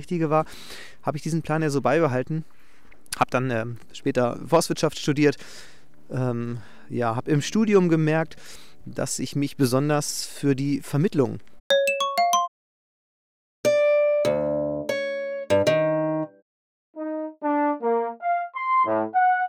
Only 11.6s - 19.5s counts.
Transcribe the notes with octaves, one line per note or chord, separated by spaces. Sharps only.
C#5
E7
C#6
F5
C6
D5
D2
C#5
G2
D#3
D#4
D4
A#3
F5
C6
A2
F#5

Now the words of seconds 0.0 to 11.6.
Richtige war, habe ich diesen Plan ja so beibehalten. Habe dann äh, später Forstwirtschaft studiert, ähm, ja, habe im Studium gemerkt, dass ich mich besonders für die Vermittlung